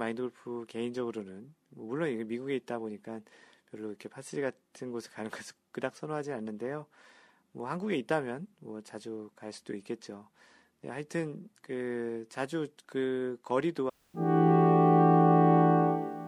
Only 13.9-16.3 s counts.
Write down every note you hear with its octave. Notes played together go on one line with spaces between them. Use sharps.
E3 A3 D4 F#4 G4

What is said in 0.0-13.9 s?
마인드 골프 개인적으로는 뭐 물론 이게 미국에 있다 보니까 별로 이렇게 par three 같은 곳을 가는 것을 그닥 선호하지 않는데요. 뭐 한국에 있다면 뭐 자주 갈 수도 있겠죠. 네, 하여튼 그 자주 그 거리도